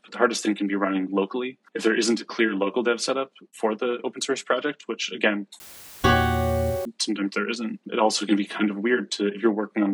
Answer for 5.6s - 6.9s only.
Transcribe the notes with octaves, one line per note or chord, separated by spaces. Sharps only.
E2 A#2 A#3 F#4 G4 C#5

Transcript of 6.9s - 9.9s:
sometimes there isn't, it also can be kind of weird to, if you're working on